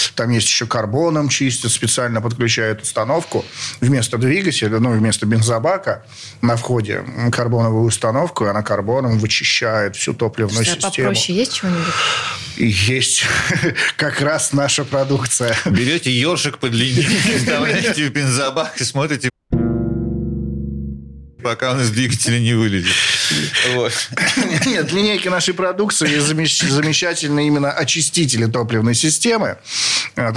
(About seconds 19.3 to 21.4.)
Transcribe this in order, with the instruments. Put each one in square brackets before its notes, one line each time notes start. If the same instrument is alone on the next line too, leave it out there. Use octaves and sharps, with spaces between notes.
[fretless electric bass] C#2 A#2 E3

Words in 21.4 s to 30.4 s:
пока он из двигателя не вылезет. Вот. Нет, в линейке нашей продукции замечательные именно очистители топливной системы. Вот,